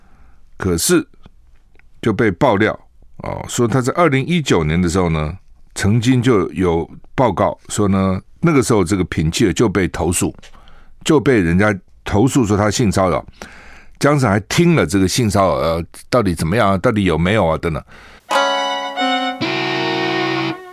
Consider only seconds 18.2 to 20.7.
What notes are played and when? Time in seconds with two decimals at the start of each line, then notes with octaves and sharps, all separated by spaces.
18.31 G#3 A3 C#4 F#5 B5
18.96 C4 F#5
19.42 E4 F#4 A#4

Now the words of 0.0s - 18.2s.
可是就被爆料，哦，说他在二零一九年的时候呢，曾经就有报告说呢，那个时候这个品契尔就被投诉，就被人家投诉说他性骚扰，江省还听了这个性骚扰呃到底怎么样啊，到底有没有啊等等。